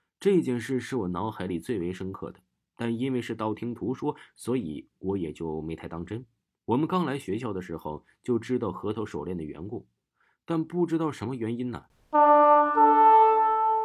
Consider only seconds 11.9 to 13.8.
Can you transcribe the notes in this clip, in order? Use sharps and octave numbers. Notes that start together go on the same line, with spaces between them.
D4
A4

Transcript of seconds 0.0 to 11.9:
这件事是我脑海里最为深刻的，但因为是道听途说，所以我也就没太当真。我们刚来学校的时候就知道核桃手链的缘故，但不知道什么原因呢？